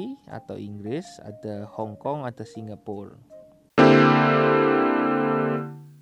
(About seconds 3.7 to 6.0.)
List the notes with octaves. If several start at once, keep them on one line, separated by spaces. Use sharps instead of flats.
D3 A#3 C4 E4 G4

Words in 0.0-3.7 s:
atau Inggris, ada Hong Kong, ada Singapura.